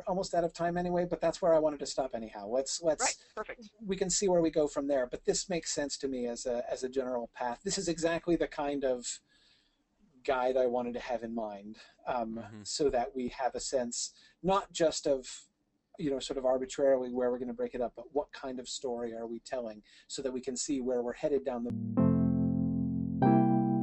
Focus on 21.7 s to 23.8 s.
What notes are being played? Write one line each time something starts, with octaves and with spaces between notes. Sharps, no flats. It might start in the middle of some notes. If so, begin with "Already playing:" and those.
Already playing: A2 G3 A#3
F2 C3 F3 A3 C4
C3 G3 A#3 E4 G5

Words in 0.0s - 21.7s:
almost out of time anyway. But that's where I wanted to stop anyhow. Let's let's right, perfect. we can see where we go from there. But this makes sense to me as a as a general path. This is exactly the kind of guide I wanted to have in mind, um, Mhm. so that we have a sense not just of you know, sort of arbitrarily where we're going to break it up, but what kind of story are we telling so that we can see where we're headed down the